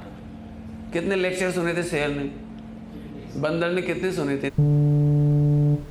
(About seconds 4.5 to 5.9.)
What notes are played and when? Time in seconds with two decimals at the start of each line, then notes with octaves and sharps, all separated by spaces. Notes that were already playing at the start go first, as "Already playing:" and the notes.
4.58 D3